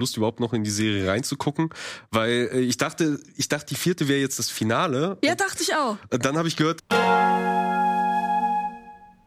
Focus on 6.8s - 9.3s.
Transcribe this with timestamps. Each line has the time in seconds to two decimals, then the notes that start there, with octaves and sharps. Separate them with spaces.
6.91 F#3 A#3 A#4 C5 F5 G#5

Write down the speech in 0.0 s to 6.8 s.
Lust, überhaupt noch in die Serie reinzugucken. Weil äh, ich dachte, ich dachte, die vierte wäre jetzt das Finale. Ja, dachte ich auch. Und dann habe ich gehört,